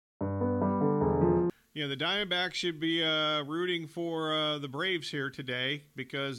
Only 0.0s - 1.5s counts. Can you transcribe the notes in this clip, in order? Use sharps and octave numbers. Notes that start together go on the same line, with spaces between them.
G2
B3
G3
D3
E1
F3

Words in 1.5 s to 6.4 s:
you know the Diamondbacks should be uh, rooting for uh, the Braves here today because